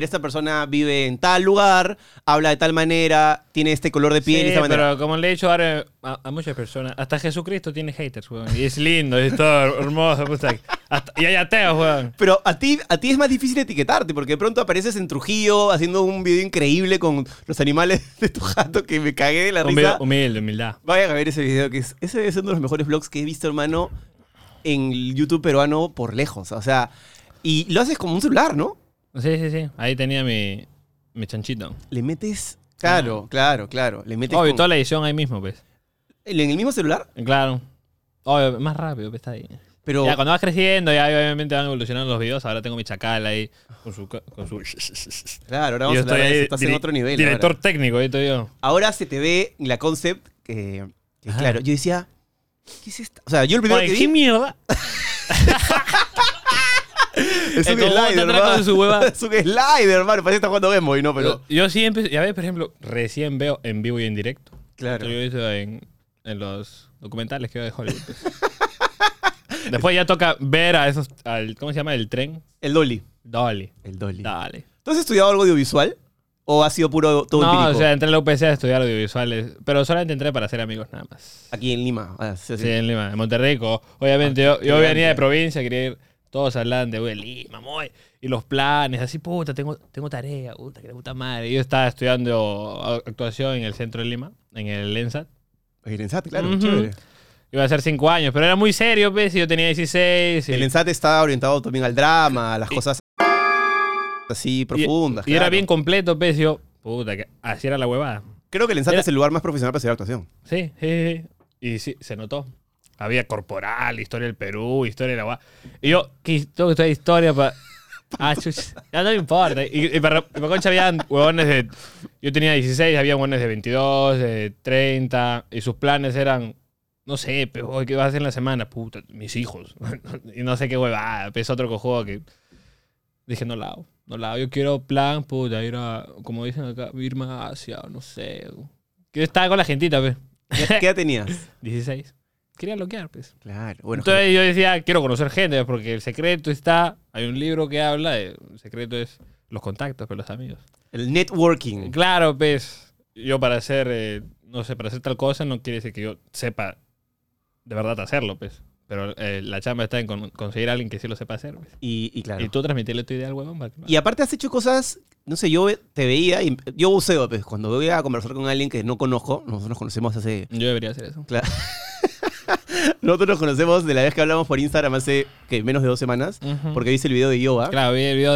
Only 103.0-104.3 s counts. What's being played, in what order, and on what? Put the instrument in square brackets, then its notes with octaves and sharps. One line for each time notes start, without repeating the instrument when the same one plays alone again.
[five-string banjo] F4 [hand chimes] G4 A5 D#6 [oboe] G#4 [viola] D6